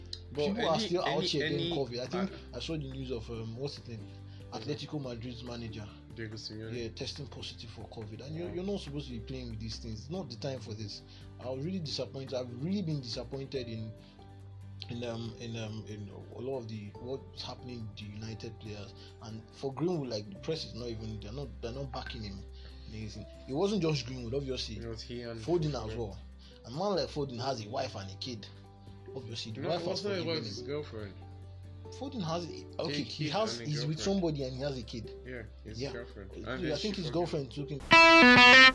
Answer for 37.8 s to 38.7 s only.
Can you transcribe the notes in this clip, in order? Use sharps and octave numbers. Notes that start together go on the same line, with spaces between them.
E4
B3
B3
C4